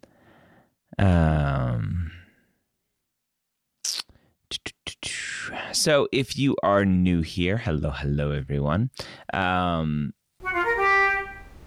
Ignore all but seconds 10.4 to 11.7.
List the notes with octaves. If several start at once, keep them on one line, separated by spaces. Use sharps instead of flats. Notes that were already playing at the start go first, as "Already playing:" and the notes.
F#4
F4
A#4
G4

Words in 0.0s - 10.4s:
Um. So, if you are new here, hello, hello, everyone. Um,